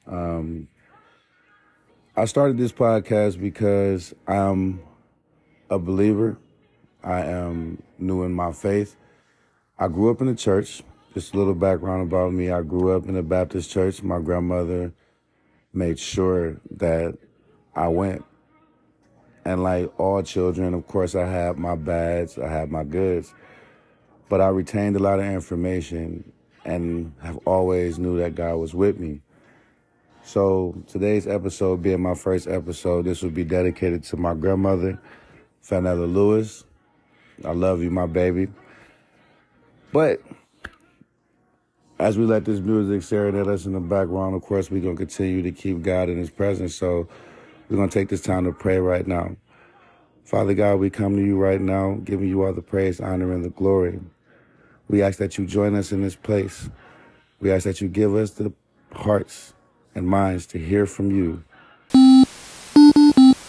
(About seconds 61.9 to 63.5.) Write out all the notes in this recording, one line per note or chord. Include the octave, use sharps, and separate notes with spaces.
C4
D4
D4
C4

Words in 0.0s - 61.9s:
Um, I started this podcast because I'm a believer. I am new in my faith. I grew up in the church. Just a little background about me. I grew up in a Baptist church. My grandmother made sure that I went. And like all children, of course, I had my bads, I had my goods, but I retained a lot of information and have always knew that God was with me. So today's episode being my first episode, this will be dedicated to my grandmother, Fanella Lewis. I love you, my baby. But as we let this music serenade us in the background, of course, we're going to continue to keep God in his presence. So we're going to take this time to pray right now. Father God, we come to you right now, giving you all the praise, honor, and the glory. We ask that you join us in this place. We ask that you give us the hearts and minds to hear from you